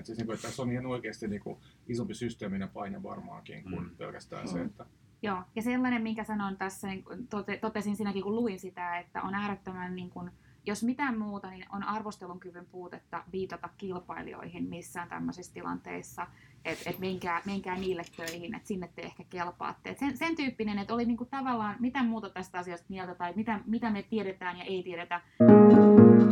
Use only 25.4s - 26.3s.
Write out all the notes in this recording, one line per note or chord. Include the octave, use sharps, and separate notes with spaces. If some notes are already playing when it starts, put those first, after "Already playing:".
Already playing: A#2 D#5
G#3
G#3
A#2